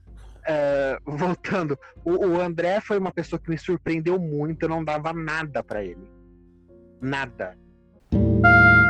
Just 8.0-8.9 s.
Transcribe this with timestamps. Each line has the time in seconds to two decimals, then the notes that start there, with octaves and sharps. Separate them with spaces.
8.12 D#2 A2 G3
8.44 F5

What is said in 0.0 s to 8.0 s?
É, voltando, o, o, André foi uma pessoa que me surpreendeu muito, eu não dava nada para ele. Nada.